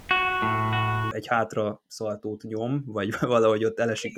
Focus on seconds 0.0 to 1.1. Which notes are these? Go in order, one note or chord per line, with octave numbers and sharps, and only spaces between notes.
F#4
A2
F#4